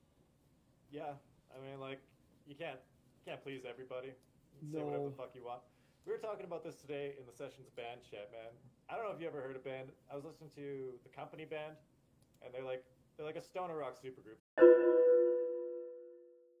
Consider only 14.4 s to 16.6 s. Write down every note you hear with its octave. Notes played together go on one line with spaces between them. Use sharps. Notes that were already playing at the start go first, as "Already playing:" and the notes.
F4 B4 C5 D#5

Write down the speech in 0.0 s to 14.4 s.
Yeah, I mean, like you can't can't please everybody. You can Say whatever the fuck you want. We were talking about this today in the sessions band chat, man. I don't know if you ever heard a band. I was listening to the Company Band, and they're like they're like a stoner rock supergroup.